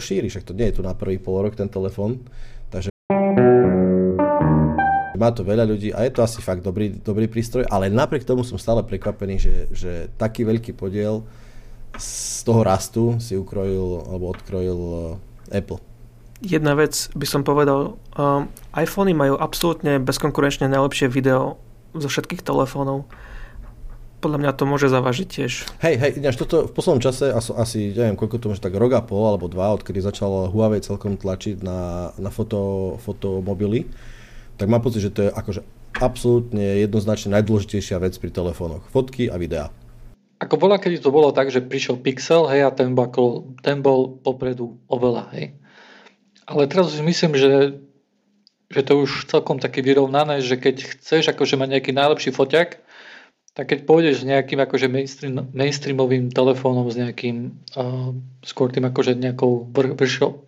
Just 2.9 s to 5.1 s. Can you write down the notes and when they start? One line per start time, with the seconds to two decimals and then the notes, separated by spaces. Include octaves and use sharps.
3.10 G3
3.37 B2
3.64 F#2
4.19 D4
4.41 D#2
4.78 G5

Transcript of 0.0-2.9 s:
šíri. Však to nie je tu na prvý pol rok ten telefón. Takže